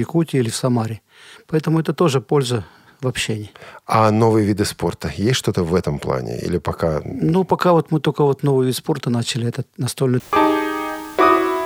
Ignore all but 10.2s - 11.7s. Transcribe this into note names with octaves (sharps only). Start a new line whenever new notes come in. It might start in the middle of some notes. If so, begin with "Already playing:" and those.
D#4 G4 G#4 A5 D6
E4 F#4 D6 D#6